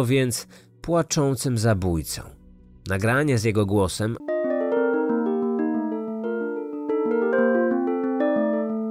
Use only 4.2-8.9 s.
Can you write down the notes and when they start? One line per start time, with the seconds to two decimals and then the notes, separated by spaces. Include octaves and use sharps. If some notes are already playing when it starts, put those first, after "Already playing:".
Already playing: D4
4.28 F4 D#5
4.44 C4
4.50 D5
4.61 A4
4.72 A#4
4.77 C4
4.94 D#4
5.09 A#3
5.26 G4
5.42 A#3
5.59 D#4
5.74 A3
5.92 A4
6.08 A3
6.24 F4 A#4
6.41 D4
6.56 A4
6.73 D4
6.89 D#4 A4
7.06 A#3
7.11 A#4
7.22 G4
7.33 C5
7.38 A#3
7.55 F4
7.71 C4
7.87 A4
8.04 C4
8.20 D#4 D5
8.36 A3
8.53 A4
8.69 A3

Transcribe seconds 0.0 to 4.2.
więc płaczącym zabójcą. Nagranie z jego głosem